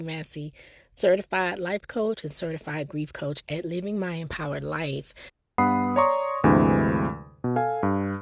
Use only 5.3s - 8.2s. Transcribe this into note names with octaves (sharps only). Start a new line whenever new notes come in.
G2 B3 F#5 B5 D#6 C7
C#5 D5 A#5 C6 C#6 D#6
D2 G2 C3 E3 G#3
B2
A4 F5 G#5
G2